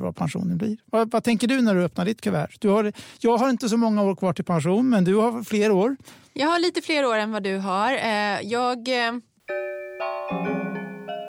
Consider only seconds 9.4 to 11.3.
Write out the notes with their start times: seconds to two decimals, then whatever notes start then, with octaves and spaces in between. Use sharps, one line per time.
9.48 F#4 D5 A6 D7
10.00 D5 E5 G5 A5 C6 C#6
10.28 F3 F#3 C#4 C5 G#5 D#7
10.44 E3 G3 C4 G#4 F#6 D7
10.75 G#4
11.08 D#5 F5